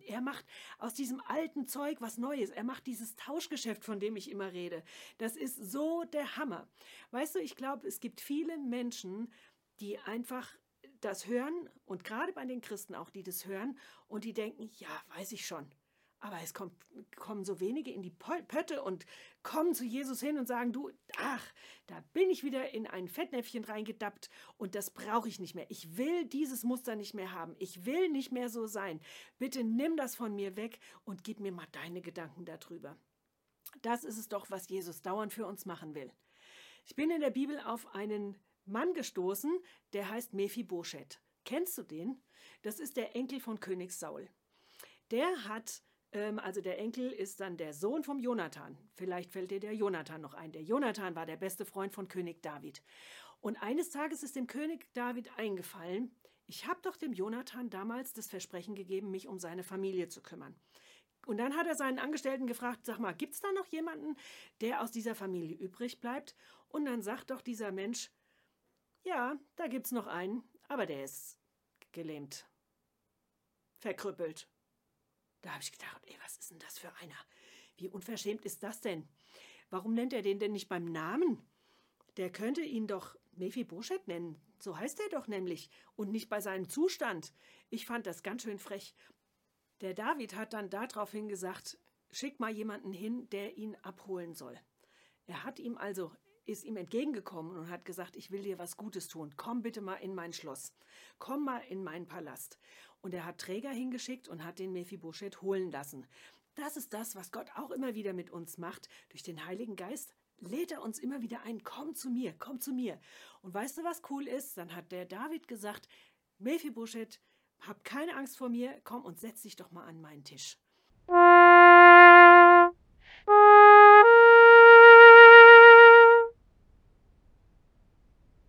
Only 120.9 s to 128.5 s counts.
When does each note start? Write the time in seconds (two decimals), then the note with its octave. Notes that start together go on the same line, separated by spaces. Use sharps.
121.11 F4
123.29 G#4
124.03 A#4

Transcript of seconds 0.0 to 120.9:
Er macht aus diesem alten Zeug was Neues. Er macht dieses Tauschgeschäft, von dem ich immer rede. Das ist so der Hammer. Weißt du, ich glaube, es gibt viele Menschen, die einfach das hören und gerade bei den Christen auch, die das hören und die denken, ja, weiß ich schon. Aber es kommt, kommen so wenige in die Pötte und kommen zu Jesus hin und sagen, du, ach, da bin ich wieder in ein Fettnäpfchen reingedappt und das brauche ich nicht mehr. Ich will dieses Muster nicht mehr haben. Ich will nicht mehr so sein. Bitte nimm das von mir weg und gib mir mal deine Gedanken darüber. Das ist es doch, was Jesus dauernd für uns machen will. Ich bin in der Bibel auf einen Mann gestoßen, der heißt Mephibosheth. Kennst du den? Das ist der Enkel von König Saul. Der hat also der Enkel ist dann der Sohn vom Jonathan. Vielleicht fällt dir der Jonathan noch ein. Der Jonathan war der beste Freund von König David. Und eines Tages ist dem König David eingefallen, ich habe doch dem Jonathan damals das Versprechen gegeben, mich um seine Familie zu kümmern. Und dann hat er seinen Angestellten gefragt, sag mal, gibt es da noch jemanden, der aus dieser Familie übrig bleibt? Und dann sagt doch dieser Mensch, ja, da gibt es noch einen, aber der ist gelähmt, verkrüppelt. Da habe ich gedacht, ey, was ist denn das für einer? Wie unverschämt ist das denn? Warum nennt er den denn nicht beim Namen? Der könnte ihn doch Mephibosheth nennen. So heißt er doch nämlich. Und nicht bei seinem Zustand. Ich fand das ganz schön frech. Der David hat dann daraufhin gesagt, schick mal jemanden hin, der ihn abholen soll. Er hat ihm also ist ihm entgegengekommen und hat gesagt, ich will dir was Gutes tun. Komm bitte mal in mein Schloss. Komm mal in meinen Palast. Und er hat Träger hingeschickt und hat den Mephibosheth holen lassen. Das ist das, was Gott auch immer wieder mit uns macht. Durch den Heiligen Geist lädt er uns immer wieder ein, komm zu mir, komm zu mir. Und weißt du, was cool ist? Dann hat der David gesagt, Mephibosheth, hab keine Angst vor mir, komm und setz dich doch mal an meinen Tisch.